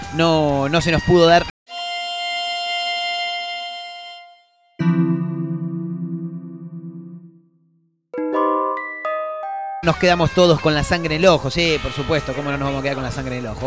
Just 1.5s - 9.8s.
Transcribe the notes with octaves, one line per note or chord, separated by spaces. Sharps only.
F5 C6
D3 E3 F3 C4 E4
D#4 B4
G4 C5 D#5 B5 C6 D6
B6
D#5 D#6
G5